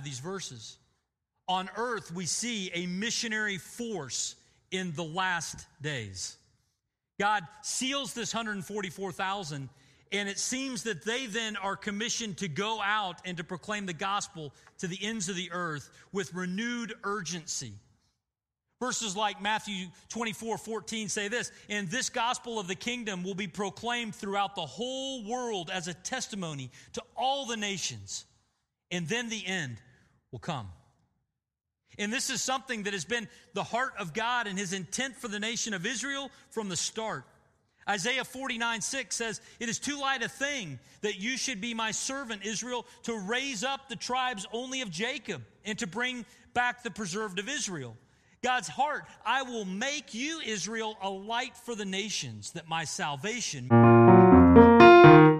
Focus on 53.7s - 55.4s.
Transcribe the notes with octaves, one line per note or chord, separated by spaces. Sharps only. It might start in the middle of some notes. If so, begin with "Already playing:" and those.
Already playing: A#2
F4
F#3
F2
A#3
F4
D#3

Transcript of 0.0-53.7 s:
these verses. On earth, we see a missionary force in the last days. God seals this 144,000, and it seems that they then are commissioned to go out and to proclaim the gospel to the ends of the earth with renewed urgency. Verses like Matthew 24, 14 say this, and this gospel of the kingdom will be proclaimed throughout the whole world as a testimony to all the nations, and then the end will come. And this is something that has been the heart of God and his intent for the nation of Israel from the start. Isaiah 49, 6 says, It is too light a thing that you should be my servant, Israel, to raise up the tribes only of Jacob and to bring back the preserved of Israel. God's heart, I will make you, Israel, a light for the nations, that my salvation